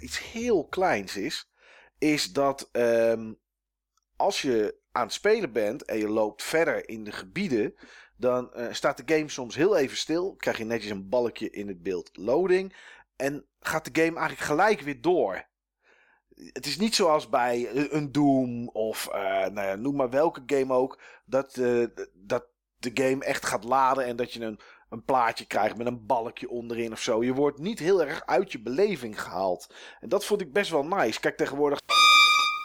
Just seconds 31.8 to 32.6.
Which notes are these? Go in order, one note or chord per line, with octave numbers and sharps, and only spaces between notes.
D6 D#6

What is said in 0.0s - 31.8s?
iets heel kleins is, is dat um, als je aan het spelen bent en je loopt verder in de gebieden, dan uh, staat de game soms heel even stil. Krijg je netjes een balkje in het beeld loading. En gaat de game eigenlijk gelijk weer door. Het is niet zoals bij een Doom of uh, nou ja, noem maar welke game ook. Dat, uh, dat de game echt gaat laden en dat je een, een plaatje krijgt met een balkje onderin of zo. Je wordt niet heel erg uit je beleving gehaald. En dat vond ik best wel nice. Kijk, tegenwoordig